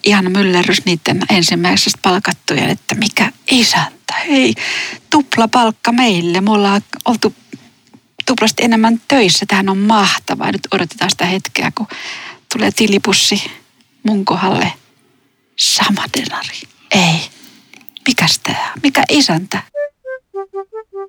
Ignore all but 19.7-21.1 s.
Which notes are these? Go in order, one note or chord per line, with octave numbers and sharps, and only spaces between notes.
D5
C5
G4
G4
A4
G4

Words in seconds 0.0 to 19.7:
ihan myllerrys niiden ensimmäisestä palkattujen, että mikä isäntä, hei, tupla palkka meille, me ollaan oltu tuplasti enemmän töissä, tähän on mahtavaa. Nyt odotetaan sitä hetkeä, kun tulee tilipussi mun kohdalle. Sama denari. Ei, mikäs tämä, mikä isäntä,